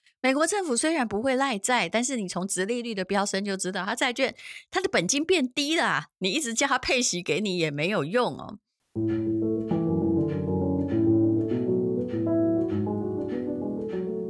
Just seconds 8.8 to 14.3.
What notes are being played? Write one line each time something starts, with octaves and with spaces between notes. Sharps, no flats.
A2
A2
A2
A3
A3
E3
F#2
E3
D3
F#2
F#2
C#4
D4
A2
A2
D4
A3
B2
F#3
A3
B3
A2
E4
F#3
F#4
G#2
G#3
F#4
D4
B3
D4
G#3
A4
F#3
A3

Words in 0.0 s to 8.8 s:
美国政府虽然不会赖债，但是你从殖利率的飙升就知道，它债券它的本金变低了，你一直叫它配息给你也没有用哦。